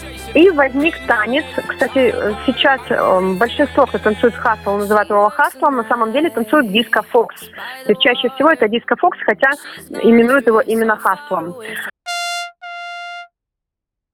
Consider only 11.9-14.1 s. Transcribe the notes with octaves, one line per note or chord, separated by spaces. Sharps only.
F5
F5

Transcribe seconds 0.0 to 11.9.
И возник танец. Кстати, сейчас э, большинство, кто танцует хасл, называют его хаслом, на самом деле танцуют диско-фокс. То есть чаще всего это диско-фокс, хотя именуют его именно хаслом.